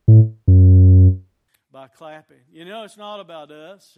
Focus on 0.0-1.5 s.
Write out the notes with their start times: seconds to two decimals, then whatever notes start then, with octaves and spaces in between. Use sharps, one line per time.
0.08 A2
0.48 F#2